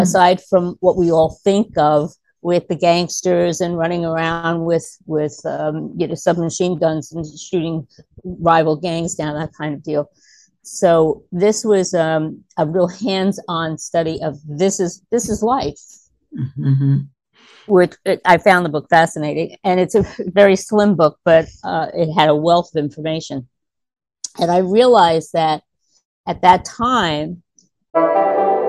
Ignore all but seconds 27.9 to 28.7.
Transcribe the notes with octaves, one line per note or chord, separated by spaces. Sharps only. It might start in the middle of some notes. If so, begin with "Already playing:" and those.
D3 E3 E4
G3 G4
D2
G3 G4
B3